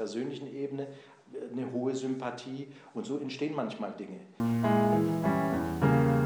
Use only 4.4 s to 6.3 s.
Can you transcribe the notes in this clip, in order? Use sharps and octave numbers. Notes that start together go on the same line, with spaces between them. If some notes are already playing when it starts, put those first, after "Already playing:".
Already playing: A#2
G#3 E4
E3
G3 C#4 E4
E2
C#3 G3 A#3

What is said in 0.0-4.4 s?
persönlichen Ebene eine hohe Sympathie und so entstehen manchmal Dinge.